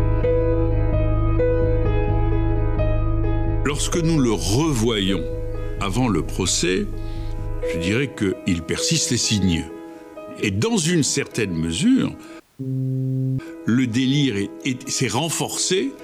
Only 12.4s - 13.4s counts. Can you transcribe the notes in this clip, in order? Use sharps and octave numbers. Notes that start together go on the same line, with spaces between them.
C3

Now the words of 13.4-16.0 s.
le délire est- est- s'est renforcé.